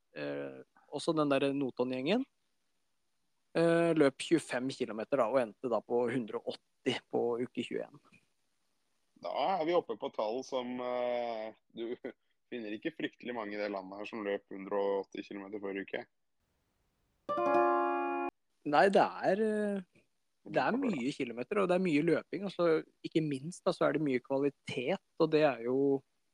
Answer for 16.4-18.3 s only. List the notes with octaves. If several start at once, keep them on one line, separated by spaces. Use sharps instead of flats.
D5
F4
C#4
F4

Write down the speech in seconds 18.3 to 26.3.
Nei, det er, det er mye kilometer, og det er mye løping. Altså, ikke minst da, så er det mye kvalitet, og det er jo